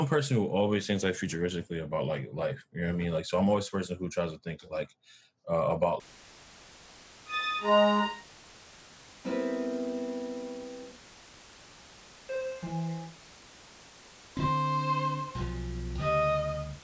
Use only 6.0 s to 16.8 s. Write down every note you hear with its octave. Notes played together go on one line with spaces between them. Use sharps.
D#6 A6
G#3 A#5
G3 B3 C4 E4 A#4 B4
C5
E3
D3 C4 C5
B1 B2 F3
D2 C#3 G3 D#5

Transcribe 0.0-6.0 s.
a person who always thinks like futuristically about like life. You know what I mean? Like, so I'm always a person who tries to think like uh, about